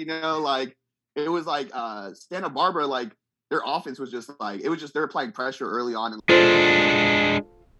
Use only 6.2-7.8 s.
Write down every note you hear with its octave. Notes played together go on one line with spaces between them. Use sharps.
G#3 D4 F4 A4 C5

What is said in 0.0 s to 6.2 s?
You know, like it was like uh Santa Barbara, like their offense was just like it was just they were applying pressure early on, and